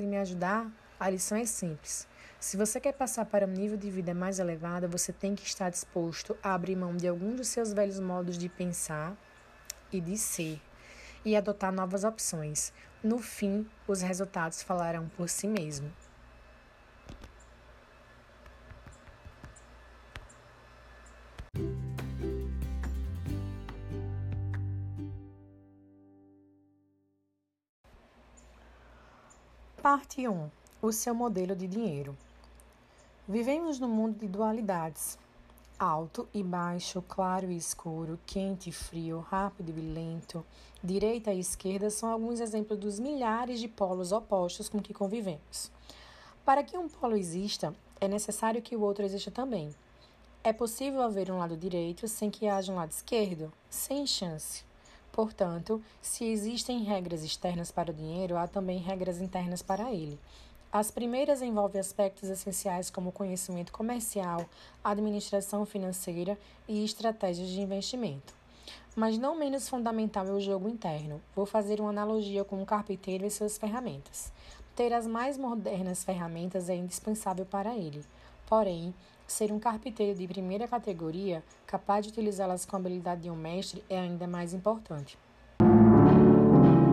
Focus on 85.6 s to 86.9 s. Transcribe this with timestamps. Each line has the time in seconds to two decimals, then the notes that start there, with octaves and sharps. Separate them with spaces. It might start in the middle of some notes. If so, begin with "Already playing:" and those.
Already playing: A1 G#2 F3
85.93 D2 D3 F#3 A3 C#4
86.51 C#3 E3 G3 C4 F4